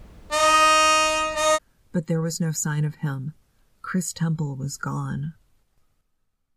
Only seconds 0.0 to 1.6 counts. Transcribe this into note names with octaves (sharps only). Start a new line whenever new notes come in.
D#4
D#4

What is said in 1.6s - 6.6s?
But there was no sign of him. Chris Temple was gone.